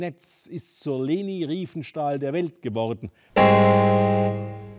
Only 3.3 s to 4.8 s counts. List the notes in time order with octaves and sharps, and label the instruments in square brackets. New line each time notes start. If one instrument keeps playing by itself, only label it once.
[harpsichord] C2 G#2 G#3 C4 C#5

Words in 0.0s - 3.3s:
Netz ist zur Leni Riefenstahl der Welt geworden.